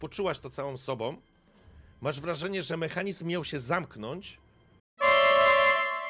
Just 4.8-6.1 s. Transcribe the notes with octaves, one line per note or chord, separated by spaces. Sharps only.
C#5 D5 E5 C6